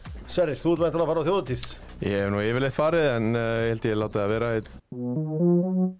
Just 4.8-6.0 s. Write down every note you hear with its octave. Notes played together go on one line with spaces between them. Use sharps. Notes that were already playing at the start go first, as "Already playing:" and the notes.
B2
D#3
F3
F#3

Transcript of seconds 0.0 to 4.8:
Sverrir, þú ert væntilega að fara á þjóðháttíð. Ég hef nú yfirleitt farið en uh, held ég láta það vera í,